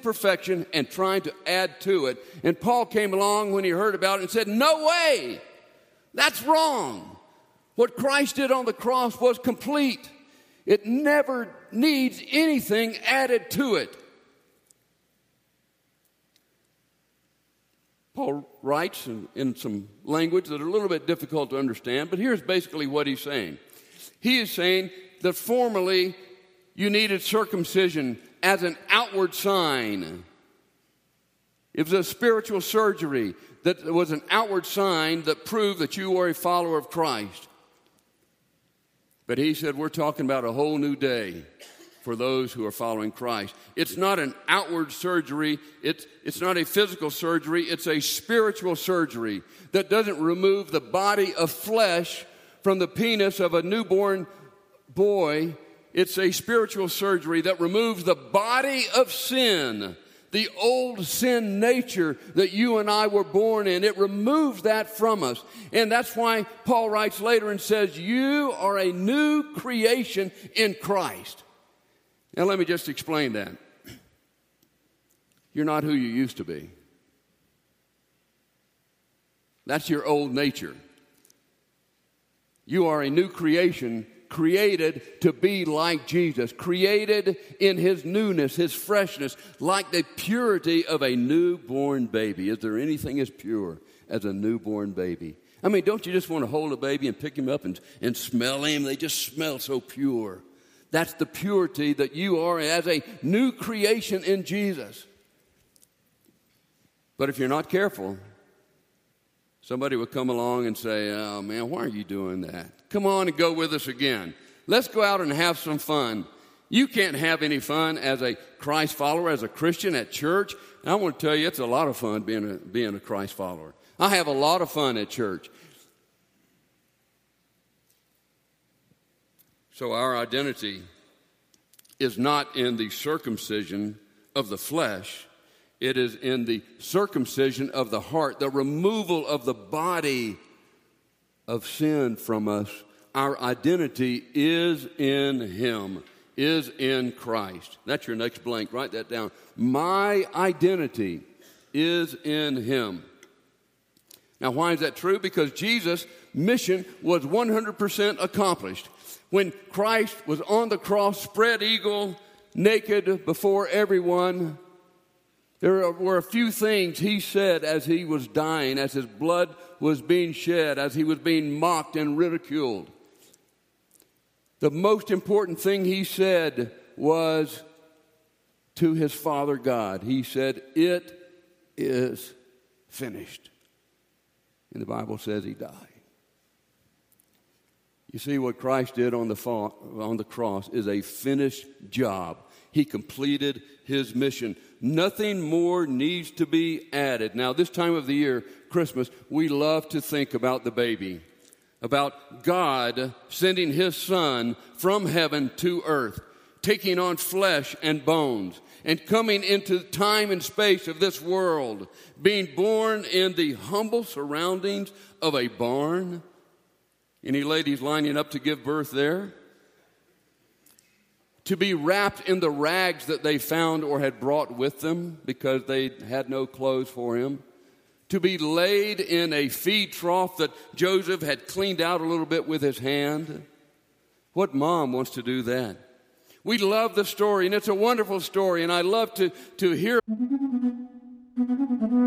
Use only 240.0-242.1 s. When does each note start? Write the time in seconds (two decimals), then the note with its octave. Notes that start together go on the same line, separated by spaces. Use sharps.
240.08 A3
240.18 B3
240.30 C#4
240.40 C#4
240.51 B3
240.61 B3
241.37 B3
241.48 B3
241.58 C#4
241.68 B3
241.80 A3
241.90 B3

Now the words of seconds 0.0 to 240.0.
perfection, and trying to add to it. And Paul came along when he heard about it and said, No way! That's wrong. What Christ did on the cross was complete. It never needs anything added to it. Paul writes in, in, some language that are a little bit difficult to understand, but here's basically what he's saying. He is saying that formerly you needed circumcision as an outward sign. It was a spiritual surgery that was an outward sign that proved that you were a follower of Christ. But he said, We're talking about a whole new day for those who are following Christ. It's not an outward surgery, it's, it's not a physical surgery, it's a spiritual surgery that doesn't remove the body of flesh from the penis of a newborn boy, it's a spiritual surgery that removes the body of sin, the old sin nature that you and I were born in. It removes that from us. And that's why Paul writes later and says, You are a new creation in Christ. Now, let me just explain that. You're not who you used to be. That's your old nature. You are a new creation created to be like Jesus, created in his newness, his freshness, like the purity of a newborn baby. Is there anything as pure as a newborn baby? I mean, don't you just want to hold a baby and pick him up and, and smell him? They just smell so pure. That's the purity that you are as a new creation in Jesus. But if you're not careful, somebody would come along and say, Oh man, why are you doing that? Come on and go with us again. Let's go out and have some fun. You can't have any fun as a Christ follower, as a Christian at church. And I want to tell you, it's a lot of fun being a, being a Christ follower. I have a lot of fun at church. So our identity is not in the circumcision of the flesh, it is in the circumcision of the heart, the removal of the body of sin from us. Our identity is in Him, is in Christ. That's your next blank. Write that down. My identity is in Him. Now, why is that true? Because Jesus' mission was 100% accomplished. When Christ was on the cross, spread eagle, naked before everyone, there were a few things he said as he was dying, as his blood was being shed, as he was being mocked and ridiculed. The most important thing he said was to his Father God. He said, It is finished. And the Bible says he died. You see, what Christ did on the, fa- on the cross is a finished job. He completed his mission. Nothing more needs to be added. Now, this time of the year, Christmas, we love to think about the baby, about God sending his son from heaven to earth, taking on flesh and bones, and coming into time and space of this world, being born in the humble surroundings of a barn. Any ladies lining up to give birth there? To be wrapped in the rags that they found or had brought with them because they had no clothes for him. To be laid in a feed trough that Joseph had cleaned out a little bit with his hand. What mom wants to do that? We love the story, and it's a wonderful story, and I love to, to hear